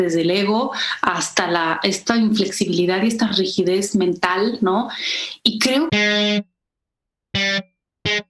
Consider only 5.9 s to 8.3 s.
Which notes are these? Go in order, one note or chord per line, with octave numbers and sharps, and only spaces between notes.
G#3
G3
G#3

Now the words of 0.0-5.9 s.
desde el ego hasta la, esta inflexibilidad y esta rigidez mental, ¿no? Y creo